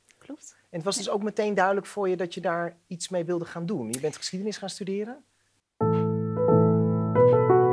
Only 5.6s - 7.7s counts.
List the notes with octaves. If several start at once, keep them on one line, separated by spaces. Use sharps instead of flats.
A2 E3 A4
B4
A2 E3 A4
B2 B4
A4
F#4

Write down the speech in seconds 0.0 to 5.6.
Klopt. En het was dus ook meteen duidelijk voor je dat je daar iets mee wilde gaan doen. Je bent geschiedenis gaan studeren?